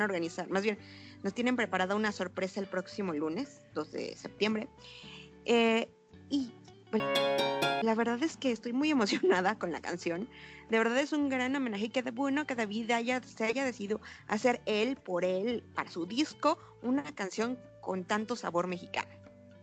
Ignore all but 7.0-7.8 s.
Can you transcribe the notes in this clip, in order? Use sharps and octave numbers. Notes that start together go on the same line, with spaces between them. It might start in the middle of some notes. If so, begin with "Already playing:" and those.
Already playing: C#3 G#3 C#5
F5 G#5
G5 A#5
F5 G#5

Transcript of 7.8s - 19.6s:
la verdad es que estoy muy emocionada con la canción. De verdad es un gran homenaje y qué bueno que David haya, se haya decidido hacer él por él, para su disco, una canción con tanto sabor mexicano.